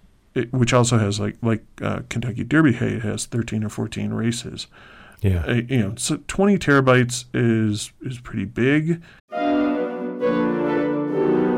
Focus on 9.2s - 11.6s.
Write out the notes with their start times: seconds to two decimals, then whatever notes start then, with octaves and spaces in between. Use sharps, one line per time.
9.33 F#3 B3 D4 D#5 F5
10.22 D3 F3 A#3 D4 B4 C#5
10.66 A4 B4
11.11 D#3 F#3 B3 G4 A4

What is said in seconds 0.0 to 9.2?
it, which also has like like uh, Kentucky Derby Hay, has 13 or 14 races. Yeah. Uh, you know, so 20 terabytes is is pretty big.